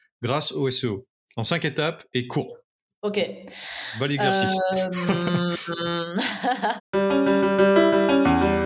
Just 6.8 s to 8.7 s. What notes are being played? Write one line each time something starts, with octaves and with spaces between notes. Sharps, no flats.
G3
C#4
G3
G3
G3
E4
G3
C#4
E2
G3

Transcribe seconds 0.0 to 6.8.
grâce au SEO. En cinq étapes et court. Ok. Bon exercice. Euh,